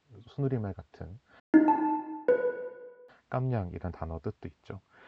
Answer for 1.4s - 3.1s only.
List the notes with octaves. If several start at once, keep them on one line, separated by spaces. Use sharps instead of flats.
D#4
A5
B4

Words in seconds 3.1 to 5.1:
깜냥이란 단어 뜻도 있죠.